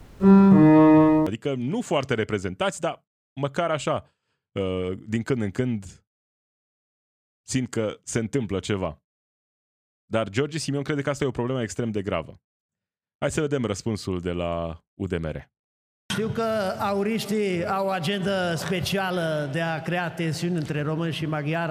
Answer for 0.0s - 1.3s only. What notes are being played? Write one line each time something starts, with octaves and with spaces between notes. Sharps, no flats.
G3
D#3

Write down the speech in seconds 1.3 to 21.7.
Adică nu foarte reprezentați, dar măcar așa, uh, din când în când simt că se întâmplă ceva. Dar George Simion crede că asta e o problemă extrem de gravă. Hai să vedem răspunsul de la UDMR. Știu că auriștii au o agendă specială de a crea tensiuni între români și maghiari.